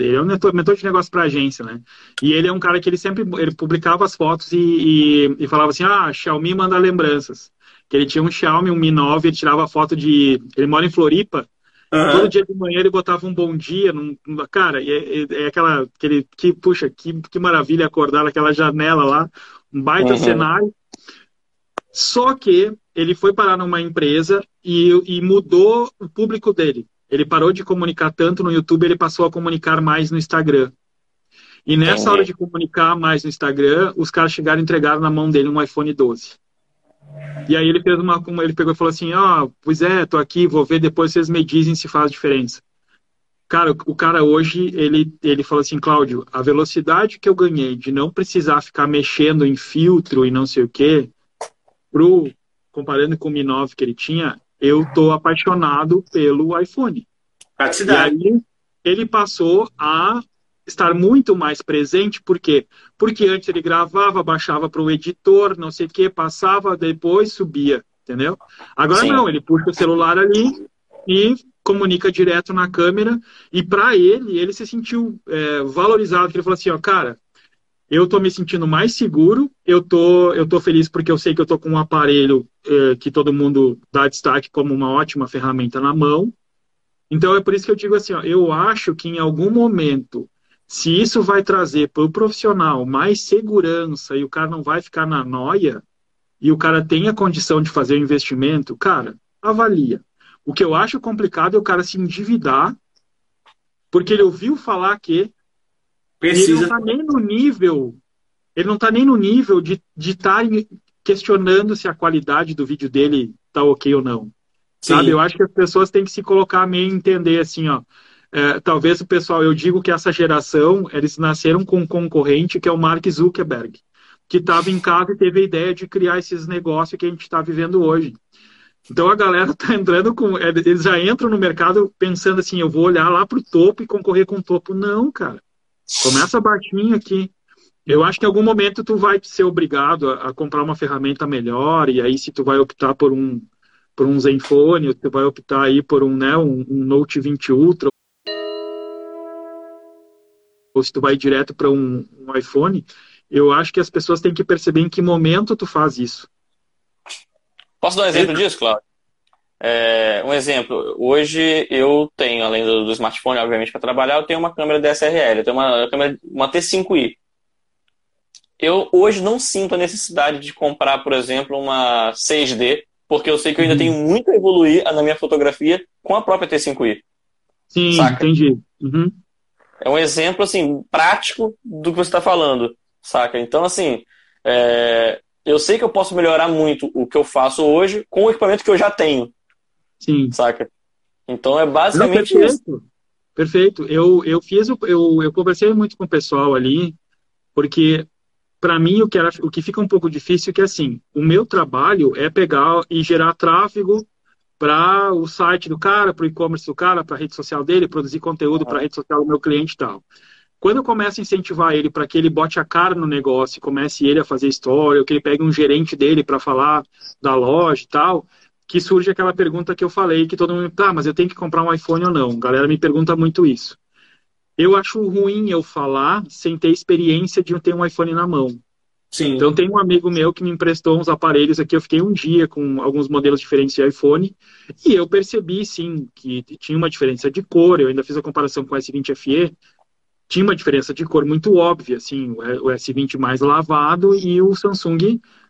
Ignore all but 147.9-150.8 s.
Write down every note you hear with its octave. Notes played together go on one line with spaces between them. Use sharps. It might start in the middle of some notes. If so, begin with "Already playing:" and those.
E4 G#4 D#5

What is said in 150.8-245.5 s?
ou se tu vai direto para um, um, iPhone, eu acho que as pessoas têm que perceber em que momento tu faz isso. Posso dar um exemplo é. disso, Cláudio? É, um exemplo, hoje eu tenho, além do, do smartphone, obviamente, para trabalhar, eu tenho uma câmera DSLR, eu tenho uma câmera, uma T5i. Eu hoje não sinto a necessidade de comprar, por exemplo, uma 6D porque eu sei que eu ainda uhum. tenho muito a evoluir na minha fotografia com a própria T5i. Sim, saca? entendi. Uhum. É um exemplo, assim, prático do que você está falando, saca? Então, assim, é... eu sei que eu posso melhorar muito o que eu faço hoje com o equipamento que eu já tenho. Sim. Saca? Então, é basicamente Não, perfeito. isso. Perfeito. Eu, eu fiz, eu, eu conversei muito com o pessoal ali, porque para mim o que, era, o que fica um pouco difícil é que assim, o meu trabalho é pegar e gerar tráfego para o site do cara, para o e-commerce do cara, para a rede social dele, produzir conteúdo para a rede social do meu cliente e tal. Quando eu começo a incentivar ele para que ele bote a cara no negócio, comece ele a fazer história, ou que ele pegue um gerente dele para falar da loja e tal, que surge aquela pergunta que eu falei, que todo mundo, tá, mas eu tenho que comprar um iPhone ou não? A galera me pergunta muito isso. Eu acho ruim eu falar sem ter experiência de ter um iPhone na mão. Sim. Então tem um amigo meu que me emprestou uns aparelhos aqui, eu fiquei um dia com alguns modelos diferentes de iPhone e eu percebi sim que tinha uma diferença de cor, eu ainda fiz a comparação com o S20 FE, tinha uma diferença de cor muito óbvia, assim, o S20 mais lavado e o Samsung